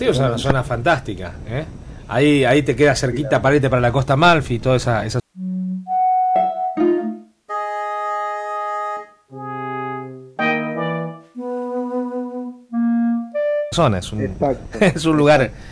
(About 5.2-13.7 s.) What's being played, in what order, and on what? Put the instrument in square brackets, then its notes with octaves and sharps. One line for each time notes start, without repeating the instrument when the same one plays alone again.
[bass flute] F#3
F#5
[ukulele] E5
[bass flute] A3 [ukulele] D#4 F4
[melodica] G#4 D#5
[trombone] C3 [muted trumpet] G#4
[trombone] D#3 [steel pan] A#3 D#5 G5 [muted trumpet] E4
[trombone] E3 [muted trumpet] D5
[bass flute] B3
[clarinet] A#3
D5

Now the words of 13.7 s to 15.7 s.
zona. Es un, es un lugar.